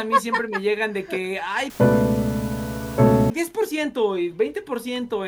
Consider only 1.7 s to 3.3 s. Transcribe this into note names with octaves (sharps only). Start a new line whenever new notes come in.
C#2 B2 A3 B4 D5
C#2 B2 A3 A4 C#5